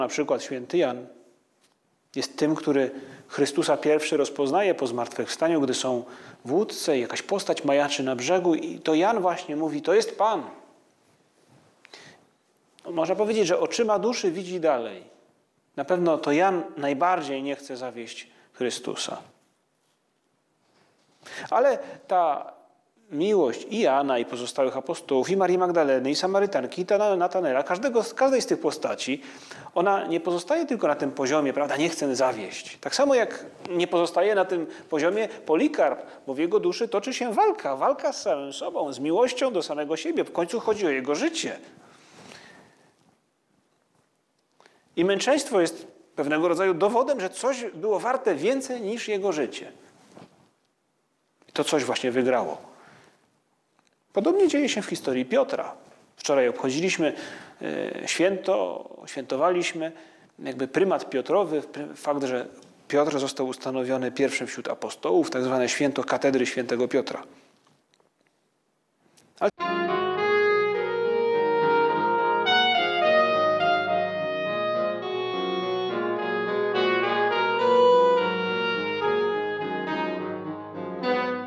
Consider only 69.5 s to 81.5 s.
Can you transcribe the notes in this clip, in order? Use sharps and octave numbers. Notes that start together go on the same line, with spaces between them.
F#2 D#3 G#3 F4
G#2 D#3 G#3 F#4
A#2 G#3 G#4
B2 F#3
B2 F#3 A#4
A#2 G#3
G#2 D#3 F#3
F#2 D#3 G#3
G#2 F3 G#3 A#4
G#2 F3 G#3
A#2 G#3 F#5
G#2 F3 G#3 F5
A#2 F#3 D#5
G#2 D#3 F#3
G#2 F#3 F5
G#2 D#3 F#3 D#5
F#2 D#3 F#3
A#2 G#3
A#2 F3 G#3
B2 G#3 F#4
F#2 F3 G#3
B2 F#3
A#2 G#3 F4
A#2 F#3 G#4
B2 G#3
A#2 F3 G#3 F#4
A#2 G#3 G#4
B2 G#3 A#4
A#2 F#3 B4
F#2 F3 G#3
G#2 F#3 A#4
A#2 F#3
G#2 D#3 G#3
A#2 F#3 G#4
G#2 D#3 G#3
F#2 D#3 G#3 G#4
F#2 F3 G#3 D#4
G#2 D#3 F#3
G#2 D#3 G#3
F#2 F3 G#3
G#2 F#3 B3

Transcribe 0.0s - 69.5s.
na przykład święty Jan jest tym, który Chrystusa pierwszy rozpoznaje po zmartwychwstaniu, gdy są w łódce, jakaś postać majaczy na brzegu i to Jan właśnie mówi, to jest Pan. Można powiedzieć, że oczyma duszy widzi dalej. Na pewno to Jan najbardziej nie chce zawieść Chrystusa. Ale ta miłość i Jana, i pozostałych apostołów, i Marii Magdaleny, i Samarytanki, i Natanela, każdego, każdej z tych postaci, ona nie pozostaje tylko na tym poziomie, prawda, nie chcę zawieść. Tak samo jak nie pozostaje na tym poziomie Polikarp, bo w jego duszy toczy się walka, walka z samym sobą, z miłością do samego siebie. W końcu chodzi o jego życie. I męczeństwo jest pewnego rodzaju dowodem, że coś było warte więcej niż jego życie. I to coś właśnie wygrało. Podobnie dzieje się w historii Piotra. Wczoraj obchodziliśmy e, święto, świętowaliśmy jakby prymat Piotrowy, fakt, że Piotr został ustanowiony pierwszym wśród apostołów, tak zwane święto katedry świętego Piotra. Ale